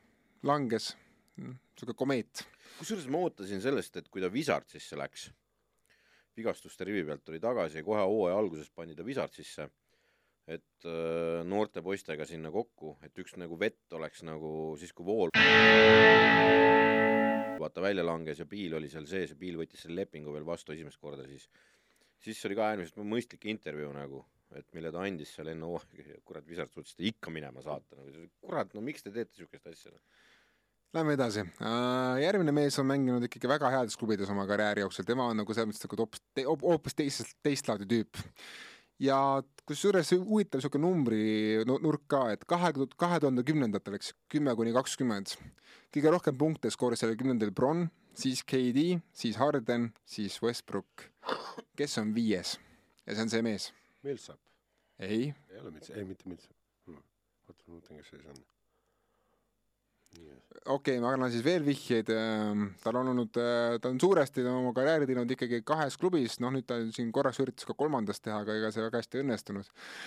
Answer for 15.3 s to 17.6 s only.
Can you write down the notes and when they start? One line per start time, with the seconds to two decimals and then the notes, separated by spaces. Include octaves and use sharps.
15.35 A3 C#4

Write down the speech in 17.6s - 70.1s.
vaata välja langes ja Piil oli seal sees ja Piil võttis selle lepingu veel vastu esimest korda, siis siis oli ka äärmiselt mõistlik intervjuu nagu, et mille ta andis seal enne hooaega kurat, Wizards suutis ta ikka minema saata nagu, kurat, no miks te teete niisugust asja? Lähme edasi. järgmine mees on mänginud ikkagi väga heades klubides oma karjääri jooksul, tema on nagu selles mõttes nagu hoopis hoopis teisest, teist laadi tüüp. Ja kusjuures huvitav niisugune numbri nu- nurk ka, et kahe, kahe tuhande kümnendatel, eks, kümme kuni kakskümmend. kõige rohkem punkte skooris sellel kümnendal Bron, siis KD, siis Harden, siis Westbrook. kes on viies? ja see on see mees. Millsap, ei, ei ole Millsap, ei mitte Millsap hmm.. oota, ma mõtlen, kes see siis on. Okei okay,, ma annan siis veel vihjeid, tal on olnud, ta on suuresti oma karjääri teinud ikkagi kahes klubis, noh nüüd ta siin korraks üritas ka kolmandas teha, aga ega see väga hästi ei õnnestunud.